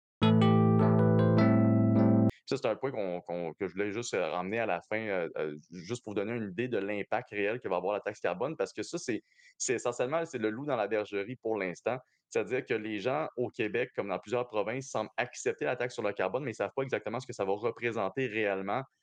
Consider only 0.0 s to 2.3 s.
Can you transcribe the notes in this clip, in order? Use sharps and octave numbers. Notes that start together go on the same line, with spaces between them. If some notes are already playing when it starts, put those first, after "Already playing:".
A2 E3 A3 A4
G4
A2 E3 A3 A4
B4
C5
A2 G3 C4 E5
A2 G3 C4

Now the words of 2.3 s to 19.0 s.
ça, c'est un point que je voulais juste euh, ramener à la fin, euh, juste pour vous donner une idée de l'impact réel que va avoir la taxe carbone, parce que ça, c'est essentiellement c'est le loup dans la bergerie pour l'instant. C'est-à-dire que les gens au Québec, comme dans plusieurs provinces, semblent accepter la taxe sur le carbone, mais ils ne savent pas exactement ce que ça va représenter réellement